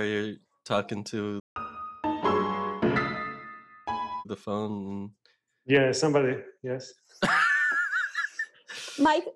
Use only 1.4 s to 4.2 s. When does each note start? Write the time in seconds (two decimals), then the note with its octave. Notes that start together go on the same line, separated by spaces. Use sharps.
1.56 D#6
2.04 D#4 A5
2.23 G2 F#3 G#4 C6 C#6 E6
2.82 B1 C#3 F3 G#3 A3
2.96 D#6 E6 A6 B6 C7
3.87 G#5 B5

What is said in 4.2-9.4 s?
the phone? Yeah, somebody. Yes. Mike,